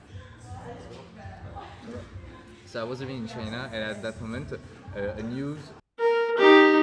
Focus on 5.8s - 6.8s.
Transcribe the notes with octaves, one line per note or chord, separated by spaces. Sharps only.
A#4
D#4 G4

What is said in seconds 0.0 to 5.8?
So I was living in China, and at that moment, uh, a news